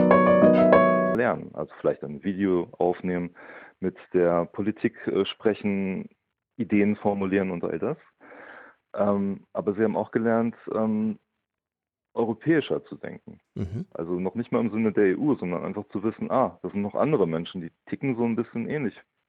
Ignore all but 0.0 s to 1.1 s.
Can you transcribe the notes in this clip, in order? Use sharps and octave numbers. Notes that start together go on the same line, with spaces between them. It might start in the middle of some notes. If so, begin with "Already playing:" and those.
Already playing: D#3 F#3 B3 D5
C#5
D5
D#3 F#3 B3 D#5
E5
C#5